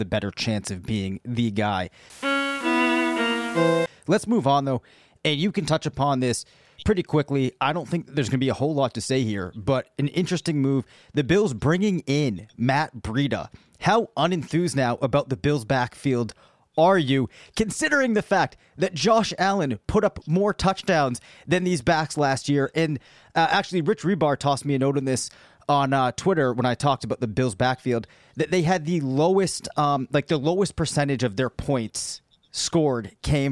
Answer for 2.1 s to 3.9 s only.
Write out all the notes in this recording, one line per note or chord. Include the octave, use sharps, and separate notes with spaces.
C#4
B3 E4
A#3
E3 C5